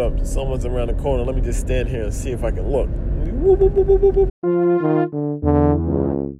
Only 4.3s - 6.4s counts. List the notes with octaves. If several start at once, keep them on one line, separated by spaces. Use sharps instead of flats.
F3 F4
D#3
D3
E2 D3
C#2